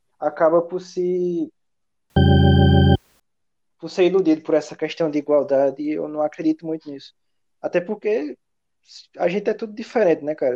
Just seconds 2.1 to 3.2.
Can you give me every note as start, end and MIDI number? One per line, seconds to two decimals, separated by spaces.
2.16 2.95 41
2.16 2.95 49
2.16 2.95 55
2.16 2.95 91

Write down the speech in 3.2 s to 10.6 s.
por ser iludido por essa questão de igualdade e eu não acredito muito nisso. Até porque a gente é tudo diferente, né, cara?